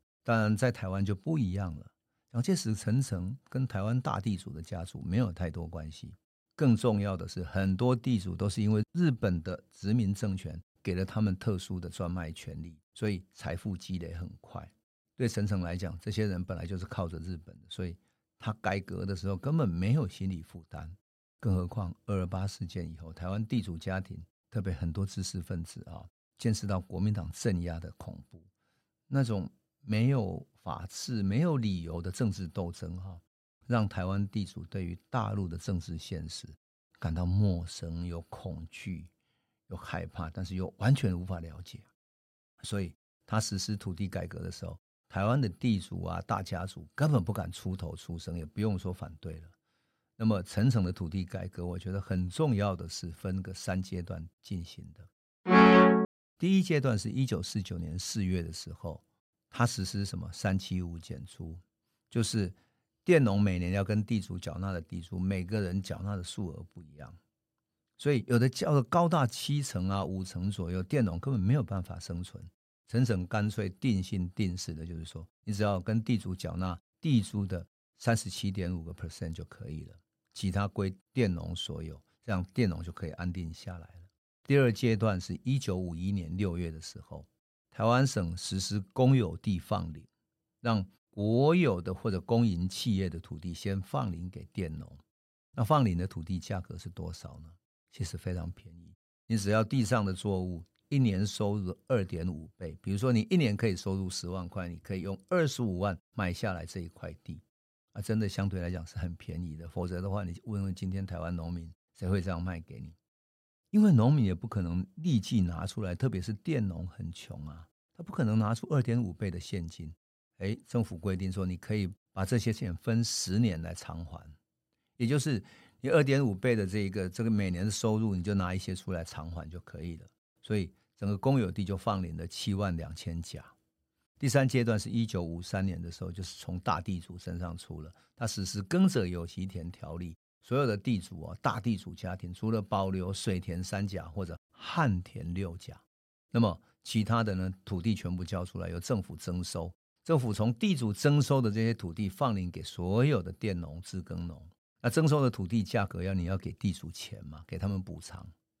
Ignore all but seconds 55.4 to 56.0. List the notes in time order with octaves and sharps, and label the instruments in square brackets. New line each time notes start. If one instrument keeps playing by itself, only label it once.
[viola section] F#3 A3 C#4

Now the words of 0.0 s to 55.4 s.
当然在台湾就不一样了。蒋介石、陈诚跟台湾大地主的家族没有太多关系。更重要的是，很多地主都是因为日本的殖民政权给了他们特殊的专卖权利，所以财富积累很快。对陈诚来讲，这些人本来就是靠着日本的，所以他改革的时候根本没有心理负担。更何况二二八事件以后，台湾地主家庭。特别很多知识分子啊，见识到国民党镇压的恐怖，那种没有法治、没有理由的政治斗争，哈，让台湾地主对于大陆的政治现实感到陌生、有恐惧、又害怕，但是又完全无法了解。所以他实施土地改革的时候，台湾的地主啊、大家族根本不敢出头出声，也不用说反对了。那么，层层的土地改革，我觉得很重要的是分个三阶段进行的。